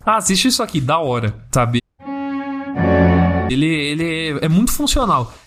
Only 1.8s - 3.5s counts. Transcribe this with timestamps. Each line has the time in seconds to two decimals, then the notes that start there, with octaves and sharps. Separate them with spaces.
2.03 C#4
2.76 F2 F#3 A3 C#4 F#4 D5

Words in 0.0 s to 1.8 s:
Ah, assiste isso aqui, da hora. Sabe?